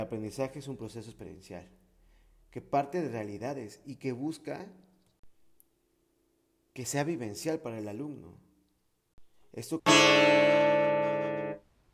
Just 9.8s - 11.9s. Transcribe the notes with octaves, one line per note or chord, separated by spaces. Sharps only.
G#2 D3 E4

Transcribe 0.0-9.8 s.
aprendizaje es un proceso experiencial, que parte de realidades y que busca que sea vivencial para el alumno. Esto